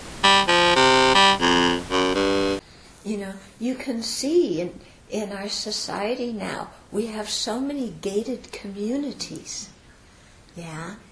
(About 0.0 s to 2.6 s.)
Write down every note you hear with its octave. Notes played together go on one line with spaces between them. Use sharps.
G3
F3
C3
G3
F2
F#2
G2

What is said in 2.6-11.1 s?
You know, you can see in, in our society now, we have so many gated communities. Yeah?